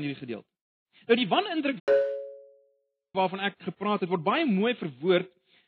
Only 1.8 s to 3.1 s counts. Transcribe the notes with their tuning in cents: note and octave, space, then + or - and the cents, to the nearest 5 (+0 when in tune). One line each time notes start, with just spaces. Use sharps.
A4 -45 C#5 +0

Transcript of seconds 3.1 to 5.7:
waarvan ek gepraat het word baie mooi verwoord